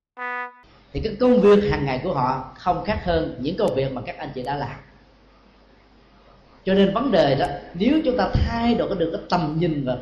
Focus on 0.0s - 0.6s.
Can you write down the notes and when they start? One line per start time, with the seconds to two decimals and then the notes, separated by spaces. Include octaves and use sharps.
0.18 B3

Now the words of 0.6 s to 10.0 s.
thì cái công việc hàng ngày của họ không khác hơn những công việc mà các anh chị đã làm. Cho nên vấn đề đó, nếu chúng ta thay đổi được cái tầm nhìn và